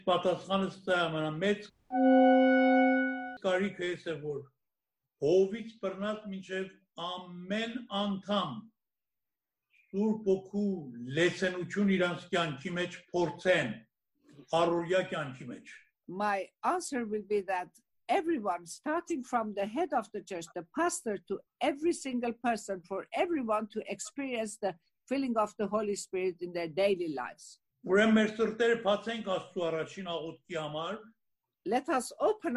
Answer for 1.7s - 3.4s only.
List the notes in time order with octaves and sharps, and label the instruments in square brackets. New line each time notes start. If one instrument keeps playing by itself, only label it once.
[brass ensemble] C4 F#5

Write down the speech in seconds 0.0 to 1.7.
պատասխանս տա ամենամեծ